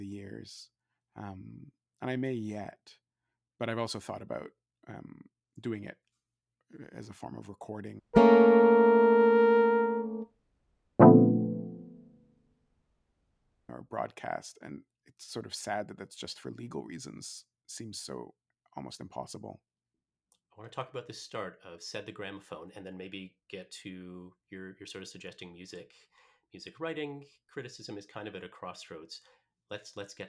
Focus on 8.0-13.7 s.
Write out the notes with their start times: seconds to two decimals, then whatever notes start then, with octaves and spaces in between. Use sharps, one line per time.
8.16 A3 A#3 C#4 A#4
11.00 A#2 D3 F3 A3 B3 C4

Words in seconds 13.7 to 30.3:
or broadcast and it's sort of sad that that's just for legal reasons seems so almost impossible I want to talk about the start of Said the Gramophone and then maybe get to your you're sort of suggesting music music writing criticism is kind of at a crossroads. Let's let's get